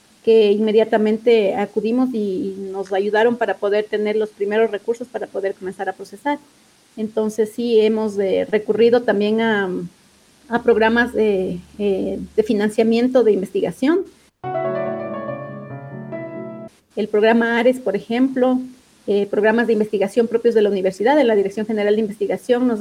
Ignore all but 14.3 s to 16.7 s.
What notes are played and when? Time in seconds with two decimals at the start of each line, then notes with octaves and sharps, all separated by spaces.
14.44 C#3 F#4 F#5
14.54 E4 E5
14.64 A3 C#5
14.69 F#3
14.75 D5
14.86 A2 C#5
14.99 D5
15.07 G#3
15.14 C#5
15.28 C#3 D5
15.49 G#3
15.70 C#3
15.91 F#3 A3
16.12 B2 E4 E5
16.33 F#3 A3